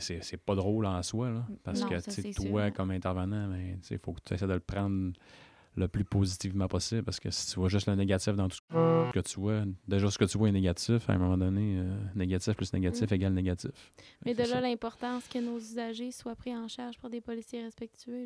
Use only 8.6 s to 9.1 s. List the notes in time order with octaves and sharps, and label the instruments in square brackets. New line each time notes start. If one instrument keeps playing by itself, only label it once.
[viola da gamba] B2 [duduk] E3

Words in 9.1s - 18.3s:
que tu vois, déjà ce que tu vois est négatif, à un moment donné, euh, négatif plus négatif Mm. égale négatif. Mais de là, l'importance que nos usagers soient pris en charge par des policiers respectueux.